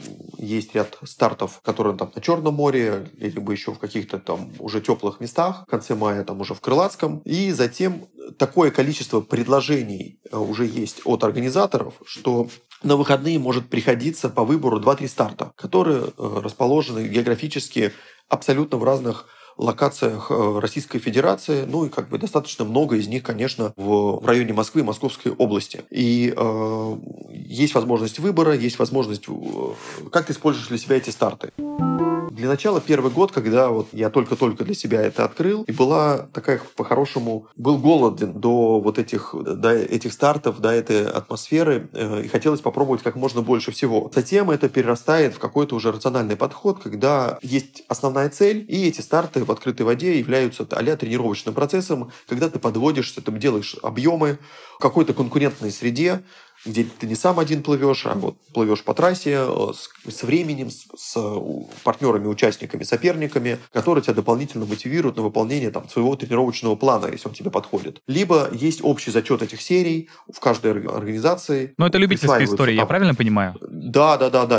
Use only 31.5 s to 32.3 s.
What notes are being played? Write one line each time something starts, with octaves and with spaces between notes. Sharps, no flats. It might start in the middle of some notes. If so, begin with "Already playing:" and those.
D4
E3 C4
E4 F4